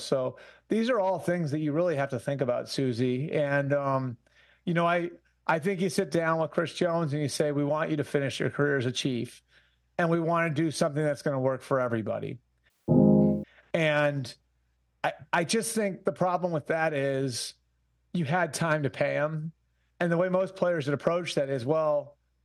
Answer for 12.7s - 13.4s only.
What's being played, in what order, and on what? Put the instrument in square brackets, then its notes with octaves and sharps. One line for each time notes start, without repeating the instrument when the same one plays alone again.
[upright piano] F2 D#3 G#3 D#4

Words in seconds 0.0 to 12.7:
So these are all things that you really have to think about, Suzy. And, um, you know, I, I think you sit down with Chris Jones and you say, we want you to finish your career as a chief, and we want to do something that's going to work for everybody.